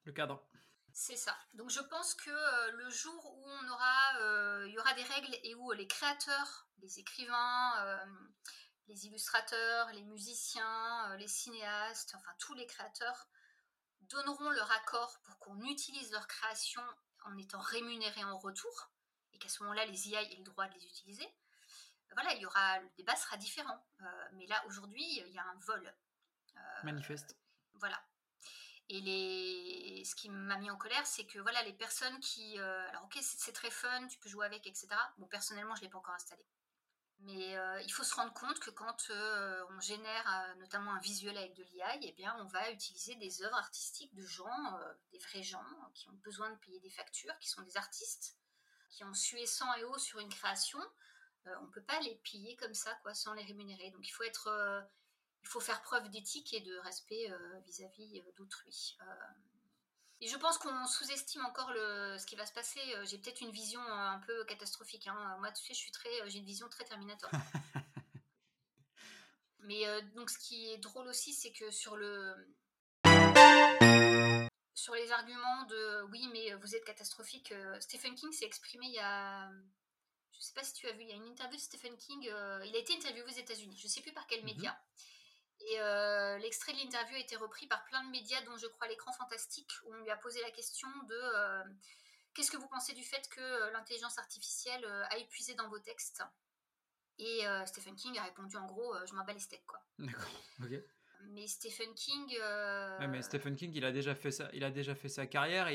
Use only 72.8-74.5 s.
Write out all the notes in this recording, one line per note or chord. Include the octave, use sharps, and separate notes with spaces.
G2 E3 B5
D4 C5 A5 A#5
A#2 A#6 D#7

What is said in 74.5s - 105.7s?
sur les arguments de oui, mais vous êtes catastrophique, Stephen King s'est exprimé il y a, je sais pas si tu as vu, il y a une interview de Stephen King. il a été interviewé aux États-Unis. Je sais plus par quel mhm. média. Et euh, l'extrait de l'interview a été repris par plein de médias, dont je crois l'écran fantastique, où on lui a posé la question de euh, qu'est-ce que vous pensez du fait que euh, l'intelligence artificielle a épuisé dans vos textes? Et Stephen King a répondu en gros, je m'en bats les steaks quoi. D'accord, ok. Mais Stephen King. mais Stephen King, il a déjà fait ça, il a déjà fait sa carrière et